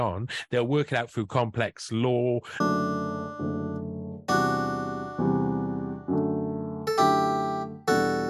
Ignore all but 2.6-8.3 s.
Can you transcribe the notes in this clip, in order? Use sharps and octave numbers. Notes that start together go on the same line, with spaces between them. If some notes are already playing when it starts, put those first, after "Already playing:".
Already playing: F#1 F#2 D3 A3 D4
F#1 F#2 D3 A3
E2 C3 G3 D4 F#4
E2 C3 G3
F#2 D3 A3
A4
F#2 D3 A3 E4 G4
E2 B2 G3 D4 F#4 A4